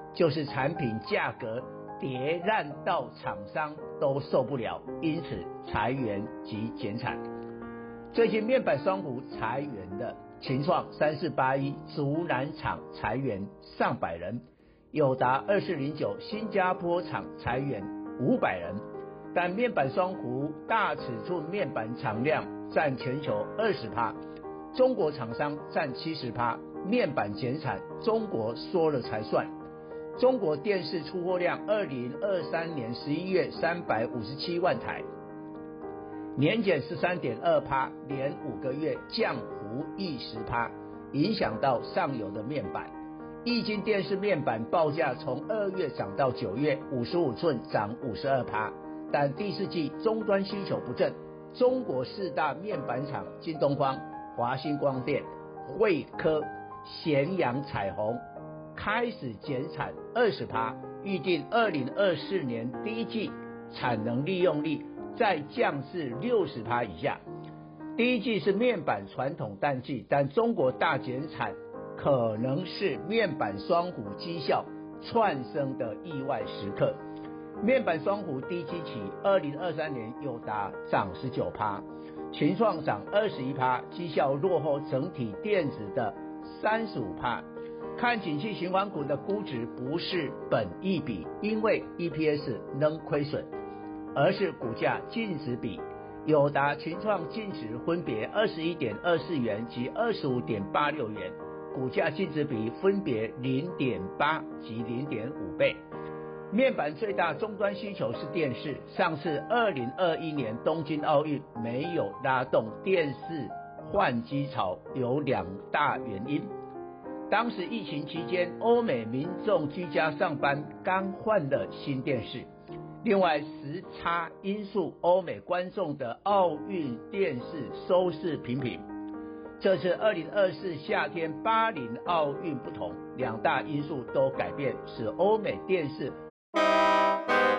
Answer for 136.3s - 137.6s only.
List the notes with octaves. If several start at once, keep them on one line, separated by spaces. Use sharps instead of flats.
G3 C4 D#4 E4
G#2 G3 B3 C5